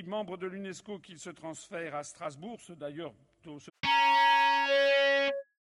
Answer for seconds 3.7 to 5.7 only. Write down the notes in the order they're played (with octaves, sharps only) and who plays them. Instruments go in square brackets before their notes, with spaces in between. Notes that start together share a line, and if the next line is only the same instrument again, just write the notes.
[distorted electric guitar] C#4 [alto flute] A#5
[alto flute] C#5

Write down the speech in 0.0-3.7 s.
membres de l'UNESCO qu'ils se transfèrent à Strasbourg, ce d'ailleurs ce